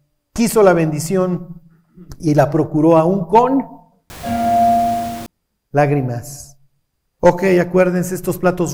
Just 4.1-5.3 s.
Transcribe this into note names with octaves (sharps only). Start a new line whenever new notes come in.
A2 A#3 C#5 F5